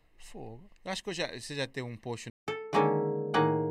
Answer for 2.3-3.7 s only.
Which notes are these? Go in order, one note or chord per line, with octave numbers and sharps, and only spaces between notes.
A4
D3 D#3 G#3 A#3 C#4 A4
A2 D#3 A#3 G#4 F#5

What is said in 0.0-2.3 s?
Fogo. Eu acho que eu já, você já tem um post